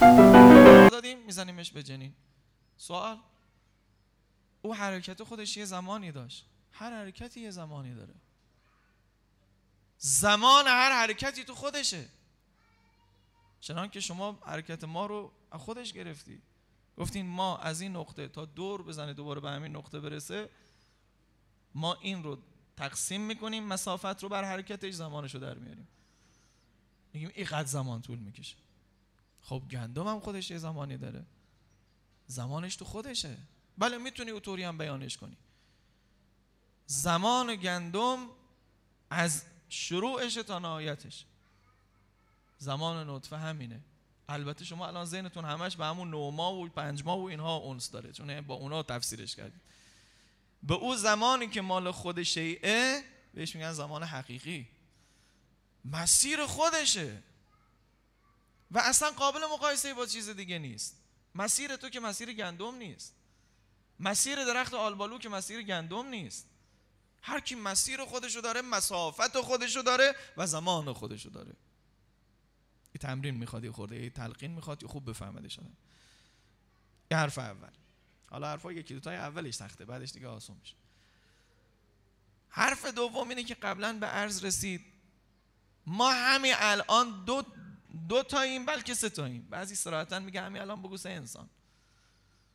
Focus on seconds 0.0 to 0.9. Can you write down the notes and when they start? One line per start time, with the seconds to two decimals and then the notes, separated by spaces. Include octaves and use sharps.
0.01 B2 F5
0.18 G3 E5
0.34 B2 B4
0.50 D#4
0.55 C#5
0.66 G3 C5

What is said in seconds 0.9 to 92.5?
دادیم میزنیمش به جنین. سوال. او حرکت خودش یه زمانی داشت. هر حرکتی یه زمانی داره. زمان هر حرکتی تو خودشه. چنان که شما حرکت ما رو از خودش گرفتی. گفتین ما از این نقطه تا دور بزنه دوباره به همین نقطه برسه. ما این رو تقسیم می‌کنیم مسافت رو بر حرکتش زمانش رو در میاریم. میگیم اینقدر زمان طول می‌کشه. خب گندم هم خودش یه زمانی داره. زمانش تو خودشه. بله می‌تونی اوتوری هم بیانش کنی. زمان گندم از شروعش تا نهایتش. زمان نطفه همینه. البته شما الان ذهنتون همش به همون نوما و پنج ماه و اینها اونس داره چون با اونا تفسیرش کردید. به او زمانی که مال خود شیعه بهش میگن زمان حقیقی. مسیر خودشه. و اصلا قابل مقایسه با چیز دیگه نیست. مسیر تو که مسیر گندم نیست. مسیر درخت آلبالو که مسیر گندم نیست. هر کی مسیر خودشو داره مسافت خودشو داره و زمان خودشو داره. یه تمرین می‌خواد یه خورده یه تلقین می‌خواد یه خوب بفهمده شده یه حرف اول. حالا حرفا یکی دوتای اولش سخته بعدش دیگه آسون میشه. حرف دوم اینه که قبلا به عرض رسید ما همین الان دو دو تاییم بلکه سه تاییم. بعضی صراحتا میگه همین الان بگو سه انسان.